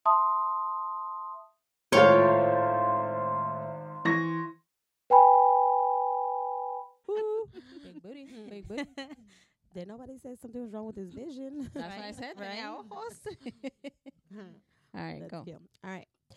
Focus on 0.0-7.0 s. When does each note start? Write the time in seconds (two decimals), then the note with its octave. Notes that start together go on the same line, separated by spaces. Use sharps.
0.05 E5 A5 C6 D#6
1.92 G#1 A2 A3 F4 C5 C#5 F5 G5
4.05 E3 C#6 A#6
5.10 B4 G5 G#5 B5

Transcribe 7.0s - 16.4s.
big booty. Then nobody said something was wrong with his vision. That's what I said. Right. tenía. All right, That's go. cute. All right.